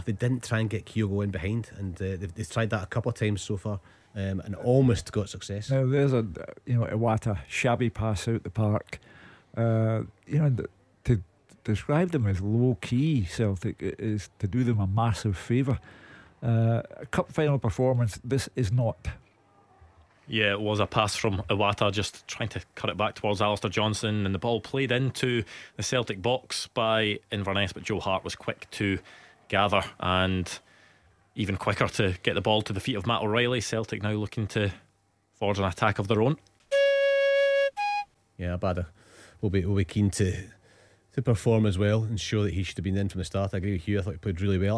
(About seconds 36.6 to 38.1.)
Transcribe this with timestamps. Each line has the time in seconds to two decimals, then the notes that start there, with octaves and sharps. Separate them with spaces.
36.72 C#5
37.77 G#5